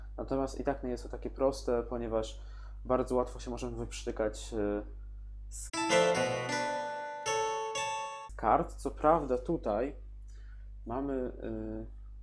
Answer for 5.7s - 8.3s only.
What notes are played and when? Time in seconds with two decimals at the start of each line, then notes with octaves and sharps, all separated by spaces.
5.74 E4 A5
5.90 F3 A3 B4 C5 D5 E5
6.15 B2 F#4
6.49 D4 B4
7.26 A4 C#5
7.75 C#5 A5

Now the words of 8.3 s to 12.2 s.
kart. Co prawda tutaj mamy, e,